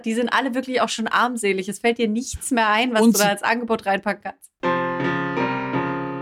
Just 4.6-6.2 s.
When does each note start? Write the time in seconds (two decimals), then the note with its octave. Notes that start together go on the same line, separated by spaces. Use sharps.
4.63 C3 F3 C5
5.00 C#3 F3
5.37 C3 G3 A#4
5.73 C#3 F3